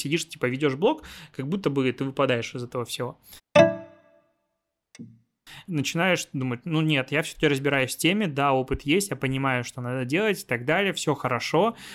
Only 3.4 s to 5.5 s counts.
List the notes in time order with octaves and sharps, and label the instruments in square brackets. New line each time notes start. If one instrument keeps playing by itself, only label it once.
[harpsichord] D4 E4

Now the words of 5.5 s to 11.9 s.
Начинаешь думать, ну, нет, я все-таки разбираюсь в теме, да, опыт есть, я понимаю, что надо делать и так далее, все хорошо,